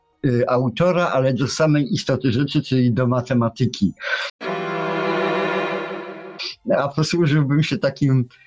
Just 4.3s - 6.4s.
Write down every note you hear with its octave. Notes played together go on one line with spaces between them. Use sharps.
E3 F#3 G3 F4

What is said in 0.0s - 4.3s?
y, autora, ale do samej istoty rzeczy, czyli do matematyki.